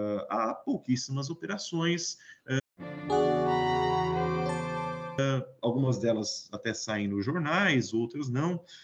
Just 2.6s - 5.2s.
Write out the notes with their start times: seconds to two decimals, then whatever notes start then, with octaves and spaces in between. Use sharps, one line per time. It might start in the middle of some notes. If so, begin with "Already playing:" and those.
2.79 D3 F3 D4
3.10 E2 C#3 F#4 G#4 D5 F#5
3.48 A#5 B5
4.14 C5 D6
4.46 C#5 A5